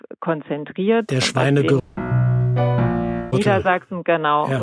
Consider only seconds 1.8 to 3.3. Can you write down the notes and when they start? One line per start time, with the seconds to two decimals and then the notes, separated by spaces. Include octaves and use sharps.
1.97 B1
2.11 B2
2.56 B3 D5 F#5
2.78 A#1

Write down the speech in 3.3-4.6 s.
In Niedersachsen genau ja.